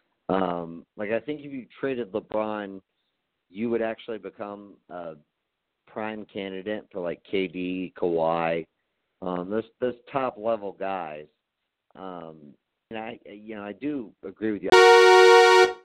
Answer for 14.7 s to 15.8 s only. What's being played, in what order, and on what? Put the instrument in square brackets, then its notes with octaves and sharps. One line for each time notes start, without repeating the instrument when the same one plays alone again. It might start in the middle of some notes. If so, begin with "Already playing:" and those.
[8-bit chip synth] F#4 A#4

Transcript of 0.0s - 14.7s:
Um, like I think if you traded LeBron, you would actually become a prime candidate for like KD, Kawhi, um, those those top level guys. Um, and I, you know, I do agree with you.